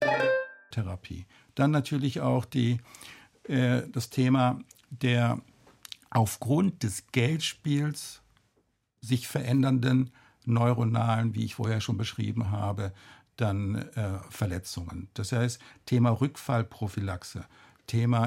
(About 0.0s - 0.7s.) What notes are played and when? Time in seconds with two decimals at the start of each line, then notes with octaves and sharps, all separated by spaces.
0.02 D5
0.08 G#5
0.14 A#4
0.20 C5